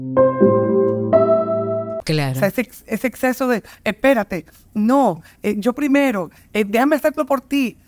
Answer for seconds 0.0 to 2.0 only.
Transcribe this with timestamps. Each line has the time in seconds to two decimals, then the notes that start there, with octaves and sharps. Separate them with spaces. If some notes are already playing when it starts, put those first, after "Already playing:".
Already playing: C3
0.17 C5
0.40 A2 G3
1.13 E5